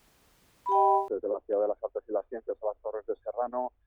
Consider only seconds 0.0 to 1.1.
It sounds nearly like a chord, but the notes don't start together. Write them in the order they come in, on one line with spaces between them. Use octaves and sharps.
B5 G4 G5 D#5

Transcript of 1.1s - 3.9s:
desde la Ciudad de las Artes y las Ciencias a las Torres de Serrano,